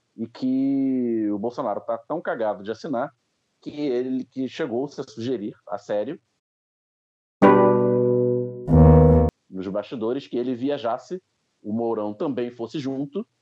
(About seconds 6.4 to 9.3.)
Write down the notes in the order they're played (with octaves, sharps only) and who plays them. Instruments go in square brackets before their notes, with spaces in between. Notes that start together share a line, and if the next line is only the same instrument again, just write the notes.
[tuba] B2 [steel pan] G3 D4 B4
[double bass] D#2 [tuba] B3